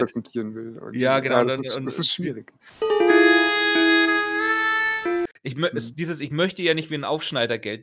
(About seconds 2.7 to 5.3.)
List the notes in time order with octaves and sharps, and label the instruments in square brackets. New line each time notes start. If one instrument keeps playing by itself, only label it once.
[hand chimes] A4
G#4
F4
[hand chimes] E4 [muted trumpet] G#4
[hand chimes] E4
[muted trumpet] G#4
A4
[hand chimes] F4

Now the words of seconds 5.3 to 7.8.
Ich mö- es, Mhm. dieses, ich möchte ja nicht wie ein Aufschneider gelten.